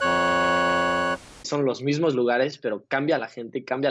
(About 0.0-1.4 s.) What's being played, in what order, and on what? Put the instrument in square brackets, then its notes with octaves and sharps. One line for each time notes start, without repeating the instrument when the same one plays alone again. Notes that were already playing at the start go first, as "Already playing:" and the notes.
[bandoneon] F2 C#5 F#6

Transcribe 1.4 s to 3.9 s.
son los mismos lugares, pero cambia la gente cambia